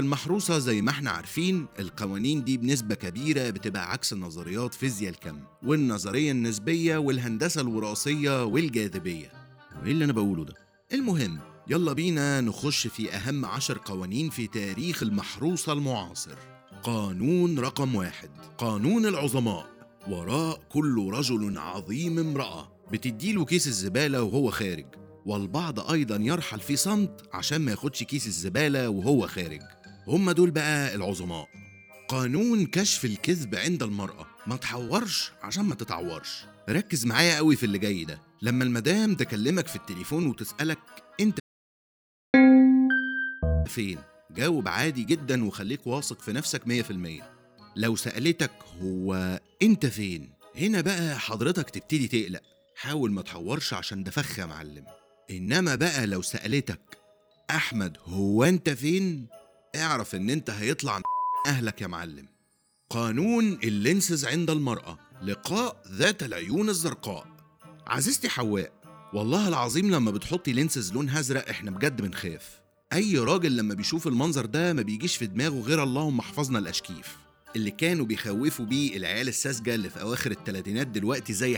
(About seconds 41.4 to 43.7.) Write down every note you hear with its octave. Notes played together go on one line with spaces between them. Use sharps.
C4
G6
D#2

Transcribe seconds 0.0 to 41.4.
المحروسة زي ما إحنا عارفين القوانين دي بنسبة كبيرة بتبقى عكس نظريات فيزياء الكم والنظرية النسبية والهندسة الوراثية والجاذبية. وايه اللي أنا بقوله ده؟ المهم يلا بينا نخش في أهم عشر قوانين في تاريخ المحروسة المعاصر. قانون رقم واحد قانون العظماء. وراء كل رجل عظيم امرأة. بتديله كيس الزبالة وهو خارج. والبعض أيضا يرحل في صمت عشان ما ياخدش كيس الزبالة وهو خارج. هم دول بقى العظماء. قانون كشف الكذب عند المرأة. ما تحورش عشان ما تتعورش. ركز معايا قوي في اللي جاي ده. لما المدام تكلمك في التليفون وتسألك أنت